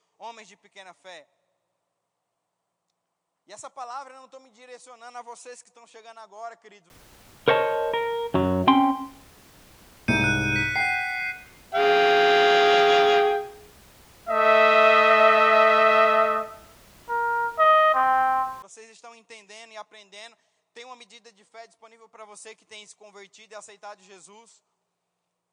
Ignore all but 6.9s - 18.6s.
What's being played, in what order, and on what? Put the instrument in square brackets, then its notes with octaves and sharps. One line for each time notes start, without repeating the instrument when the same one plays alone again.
[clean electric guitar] A#4 C5 C#5 D#5 A5
A#4
F#2 F#3
C4 C#4 G5 C6
[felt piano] C2 G#2 [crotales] G6 C#7 D#7
[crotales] F#6 G6 D#7
F#6 B6
[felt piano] F#5 G5 [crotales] C7
[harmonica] G#4 F5 G5
[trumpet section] A3 D#5 E5
[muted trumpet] A#4
D#5
C4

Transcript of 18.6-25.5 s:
Vocês estão entendendo e aprendendo. Tem uma medida de fé disponível para você que tem se convertido e aceitado Jesus.